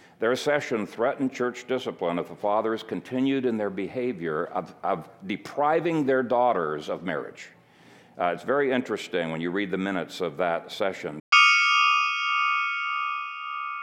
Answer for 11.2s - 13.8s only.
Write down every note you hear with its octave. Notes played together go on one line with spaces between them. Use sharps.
D6 D#6 F6 C#7 D#7 F7